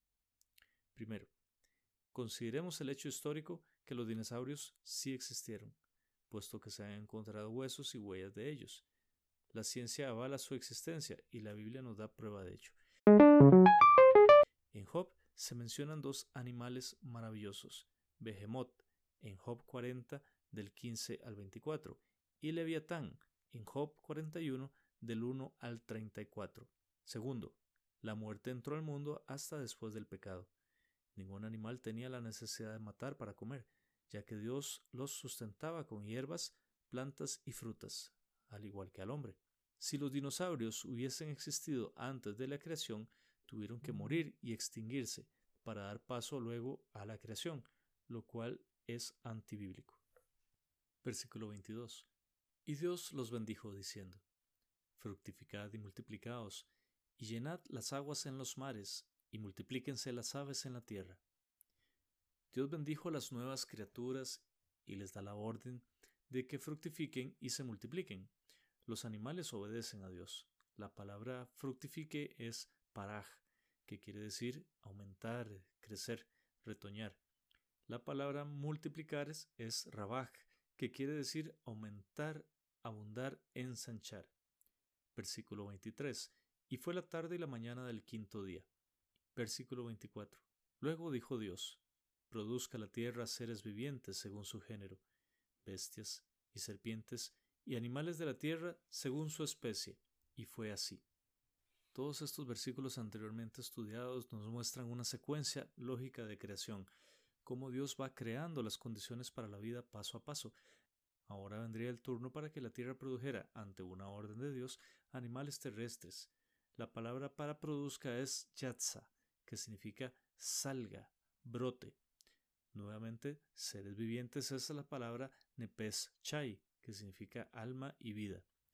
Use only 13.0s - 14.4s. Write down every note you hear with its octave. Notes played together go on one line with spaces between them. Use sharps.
G#3
D4
C#3
F#3
G#5
D6
C5
G#4
D5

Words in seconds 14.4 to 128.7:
En Job se mencionan dos animales maravillosos, Behemoth en Job 40 del 15 al 24 y Leviatán en Job 41 del 1 al 34. Segundo, la muerte entró al mundo hasta después del pecado. Ningún animal tenía la necesidad de matar para comer, ya que Dios los sustentaba con hierbas, plantas y frutas, al igual que al hombre. Si los dinosaurios hubiesen existido antes de la creación, tuvieron que morir y extinguirse para dar paso luego a la creación, lo cual es antibíblico. Versículo 22. Y Dios los bendijo diciendo, Fructificad y multiplicaos, y llenad las aguas en los mares, y multiplíquense las aves en la tierra. Dios bendijo a las nuevas criaturas y les da la orden de que fructifiquen y se multipliquen. Los animales obedecen a Dios. La palabra fructifique es paraj, que quiere decir aumentar, crecer, retoñar. La palabra multiplicar es rabaj, que quiere decir aumentar, abundar, ensanchar. Versículo 23. Y fue la tarde y la mañana del quinto día. Versículo 24. Luego dijo Dios, produzca la tierra seres vivientes según su género, bestias y serpientes y animales de la tierra según su especie. Y fue así. Todos estos versículos anteriormente estudiados nos muestran una secuencia lógica de creación, cómo Dios va creando las condiciones para la vida paso a paso. Ahora vendría el turno para que la tierra produjera, ante una orden de Dios, animales terrestres. La palabra para produzca es yatza, que significa salga, brote. Nuevamente, seres vivientes es la palabra nepes chai, que significa alma y vida.